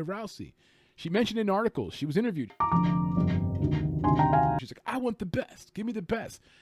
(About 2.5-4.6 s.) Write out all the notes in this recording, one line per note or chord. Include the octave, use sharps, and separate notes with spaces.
A#5 D6
F1 F2 D3 A#5 D6
G1 F2 C3
D2 C3 D#3
D2 C3 D#3 G#5 C6
G5 A#5
F5 G#5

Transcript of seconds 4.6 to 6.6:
She's like, I want the best. Give me the best.